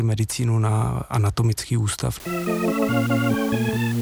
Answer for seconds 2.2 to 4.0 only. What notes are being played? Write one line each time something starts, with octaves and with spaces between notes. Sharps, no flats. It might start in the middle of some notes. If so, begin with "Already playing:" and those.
F3 E5
A3 D#5
C#4 E5
E5
A#2 F5
C#4 F5
A3 G5
A#2 G#5
A#2 A5